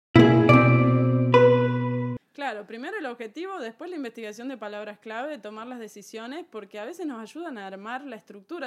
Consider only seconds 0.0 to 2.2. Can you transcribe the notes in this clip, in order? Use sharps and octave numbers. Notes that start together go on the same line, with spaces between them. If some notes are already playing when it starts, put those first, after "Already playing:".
B2 A#3 E4 G#4
B2 C4 D5
B4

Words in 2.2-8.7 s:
Claro, primero el objetivo, después la investigación de palabras clave, tomar las decisiones, porque a veces nos ayudan a armar la estructura